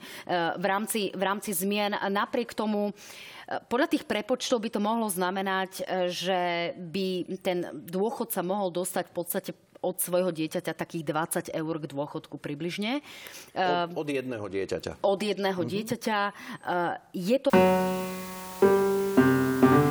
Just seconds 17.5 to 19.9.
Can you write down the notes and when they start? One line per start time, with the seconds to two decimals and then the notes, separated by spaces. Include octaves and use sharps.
17.53 F#3
18.62 G3
19.17 C3
19.62 C3
19.72 D3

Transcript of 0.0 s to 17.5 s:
e, v rámci, v rámci zmien. Napriek tomu e, podľa tých prepočtov by to mohlo znamenať, e, že by ten dôchodca mohol dostať v podstate od svojho dieťaťa takých 20 eur k dôchodku približne. Od, od jedného dieťaťa. Od jedného mm-hmm. dieťaťa. Je to